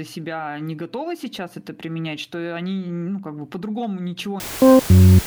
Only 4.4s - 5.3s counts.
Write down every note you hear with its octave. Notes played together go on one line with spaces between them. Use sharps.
C4
F#2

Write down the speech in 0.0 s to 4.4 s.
себя не готовы сейчас это применять, что они ну, как бы по-другому ничего